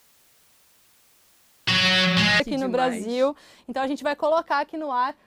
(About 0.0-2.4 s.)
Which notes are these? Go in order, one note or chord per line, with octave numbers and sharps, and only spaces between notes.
F#3
G#3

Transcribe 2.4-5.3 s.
aqui que no demais. Brasil. Então a gente vai colocar aqui no ar